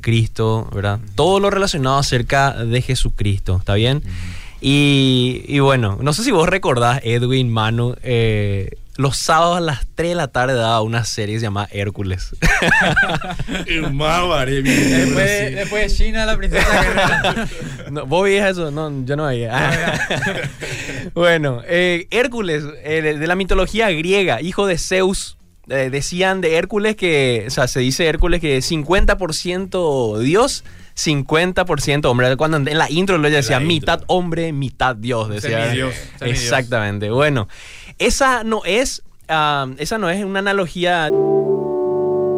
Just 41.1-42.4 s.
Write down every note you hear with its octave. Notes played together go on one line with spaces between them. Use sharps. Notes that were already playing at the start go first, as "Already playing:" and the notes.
Already playing: D2 D3 A3 E4 G4
D4 F#4
G2 D3 A3